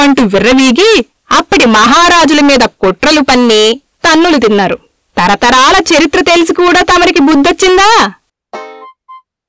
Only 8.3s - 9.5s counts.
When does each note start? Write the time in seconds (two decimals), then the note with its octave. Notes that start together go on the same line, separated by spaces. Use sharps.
8.53 C4 D#4 A4 C6
8.81 C6
9.08 C6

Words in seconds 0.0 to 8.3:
అంటూ విర్రవీగి అప్పటి మహారాజుల మీద కుట్రలు పన్ని తన్నులు తిన్నారు. తరతరాల చరిత్ర తెలిసి కూడా తమరికి బుద్ధొచ్చిందా?